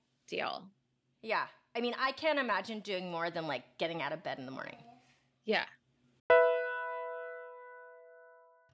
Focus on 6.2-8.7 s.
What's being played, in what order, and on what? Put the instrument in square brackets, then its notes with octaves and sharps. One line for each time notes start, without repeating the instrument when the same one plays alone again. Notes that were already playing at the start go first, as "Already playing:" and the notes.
[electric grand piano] B4 E5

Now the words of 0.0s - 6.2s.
deal. yeah i mean i can't imagine doing more than like getting out of bed in the morning Yeah.